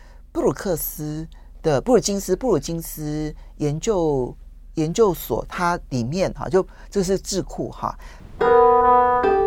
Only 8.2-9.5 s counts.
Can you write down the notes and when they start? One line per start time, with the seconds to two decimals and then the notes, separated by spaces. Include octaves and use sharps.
8.41 B3 G#4 A#4
8.82 B3
9.23 G4 A4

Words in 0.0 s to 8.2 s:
布鲁克斯。的布鲁金斯布鲁金斯研究研究所，它里面哈，就这是智库哈，